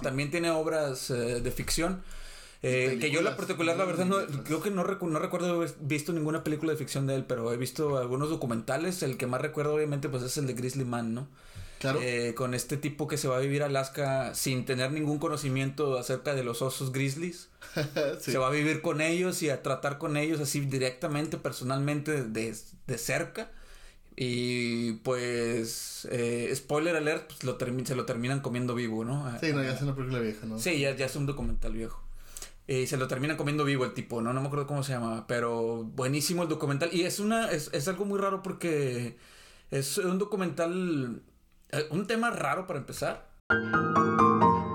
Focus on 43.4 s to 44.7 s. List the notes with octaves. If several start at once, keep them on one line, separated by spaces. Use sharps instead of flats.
A2 F6 G6
E3 D#6 F6
A2 C#6 D#6
A2 C6 D6
F2 A#5 C6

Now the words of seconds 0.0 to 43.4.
También tiene obras eh, de ficción. eh, que yo la particular, la verdad, no, creo que no, recu- no recuerdo haber visto ninguna película de ficción de él, pero he visto algunos documentales. El que más recuerdo, obviamente, pues es el de Grizzly Man, ¿no? Claro. Eh, con este tipo que se va a vivir a Alaska sin tener ningún conocimiento acerca de los osos grizzlies. Sí. Se va a vivir con ellos y a tratar con ellos así directamente, personalmente, de, de cerca. Y pues, eh, spoiler alert, pues lo se lo terminan comiendo vivo, ¿no? Sí, no, ya es una película vieja, ¿no? Sí, ya, ya es un documental viejo. Eh, Y se lo terminan comiendo vivo el tipo, ¿no? No me acuerdo cómo se llama, pero buenísimo el documental. Y es una, es, es algo muy raro porque es un documental, eh, un tema raro para empezar.